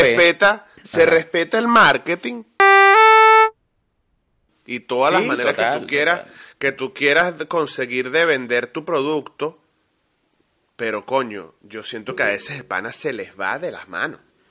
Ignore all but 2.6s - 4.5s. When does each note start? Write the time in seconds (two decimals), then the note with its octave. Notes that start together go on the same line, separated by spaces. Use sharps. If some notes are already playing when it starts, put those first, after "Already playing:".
Already playing: G4
2.94 A4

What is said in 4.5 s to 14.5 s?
y todas las maneras que tú quieras, total. que tú quieras conseguir de vender tu producto, pero coño, yo siento que a veces de pana se les va de las manos.